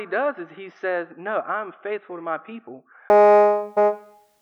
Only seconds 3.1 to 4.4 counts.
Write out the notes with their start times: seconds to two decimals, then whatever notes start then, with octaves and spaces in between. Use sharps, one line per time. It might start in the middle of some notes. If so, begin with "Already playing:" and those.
Already playing: G#3
3.76 G#3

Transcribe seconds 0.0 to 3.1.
he does is he says, No, I'm faithful to my people,